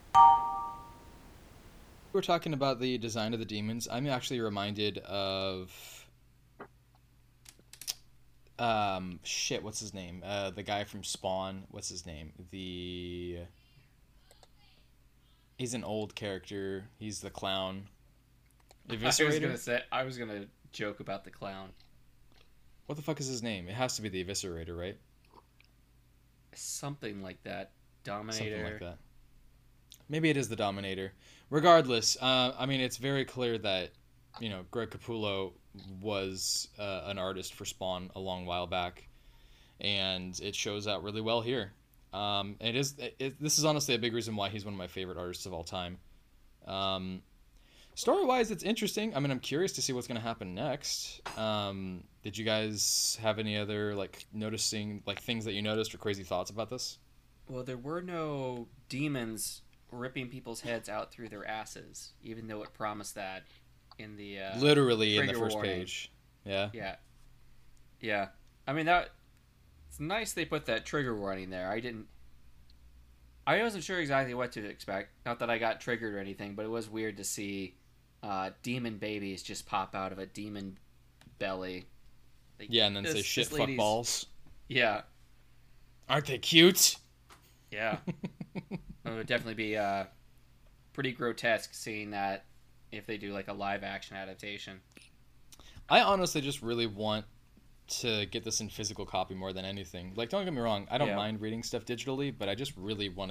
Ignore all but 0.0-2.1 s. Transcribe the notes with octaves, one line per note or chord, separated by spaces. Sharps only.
G5 A#5 D6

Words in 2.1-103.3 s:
were talking about the design of the demons. I'm actually reminded of. Um, shit. What's his name? Uh, the guy from Spawn. What's his name? The. He's an old character. He's the clown. I was gonna say I was gonna joke about the clown. What the fuck is his name? It has to be the Eviscerator, right? Something like that. Dominator. Something like that. Maybe it is the Dominator. Regardless, uh, I mean, it's very clear that you know Greg Capullo was uh, an artist for Spawn a long while back, and it shows out really well here. Um, it is. It, this is honestly a big reason why he's one of my favorite artists of all time. Um, story wise, it's interesting. I mean, I'm curious to see what's going to happen next. Um, did you guys have any other like noticing like things that you noticed or crazy thoughts about this? Well, there were no demons ripping people's heads out through their asses, even though it promised that in the uh, Literally in the first warning. page. Yeah. Yeah. Yeah. I mean that it's nice they put that trigger warning there. I didn't I wasn't sure exactly what to expect. Not that I got triggered or anything, but it was weird to see uh, demon babies just pop out of a demon belly. Like, Yeah, and then say shit this fuck balls. Yeah. Aren't they cute? Yeah. it would definitely be uh, pretty grotesque seeing that if they do like a live action adaptation. I honestly just really want to get this in physical copy more than anything. Like, don't get me wrong, I don't Yeah. mind reading stuff digitally, but I just really want